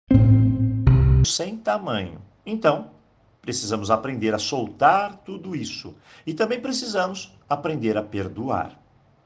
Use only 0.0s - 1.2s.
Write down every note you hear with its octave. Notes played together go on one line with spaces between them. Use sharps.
A1 A2 C4
C2 C3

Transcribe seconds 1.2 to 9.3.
sem tamanho. Então, precisamos aprender a soltar tudo isso. E também precisamos aprender a perdoar.